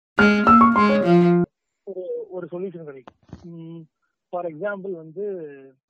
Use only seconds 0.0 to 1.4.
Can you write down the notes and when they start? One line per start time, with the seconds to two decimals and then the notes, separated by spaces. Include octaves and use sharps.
0.18 G#3 F6
0.47 A#3 E6
0.61 C#6
0.75 G#3 C6
0.89 C#5
1.04 F3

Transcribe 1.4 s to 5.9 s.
ஒரு ஒரு சொல்யூஷன் கிடைக்கும். ஃபார் எக்ஸாம்பிள் வந்து